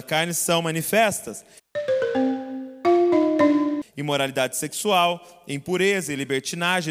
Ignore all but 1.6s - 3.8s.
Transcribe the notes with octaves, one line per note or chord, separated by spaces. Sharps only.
D5
C5
A#4
C4 C5
F4 F5
D#4 D#5
D4 D5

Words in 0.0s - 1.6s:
carne são manifestas: